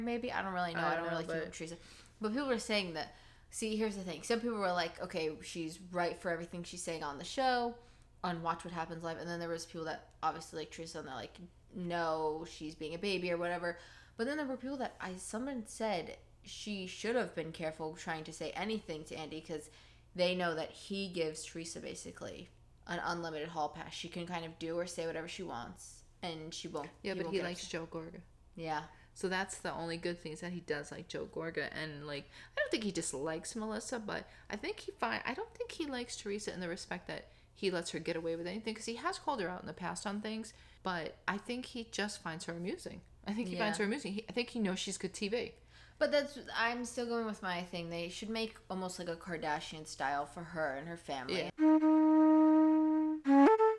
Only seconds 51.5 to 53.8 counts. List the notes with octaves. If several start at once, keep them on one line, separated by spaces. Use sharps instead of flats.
D#4
D#4
C#4
A4
A4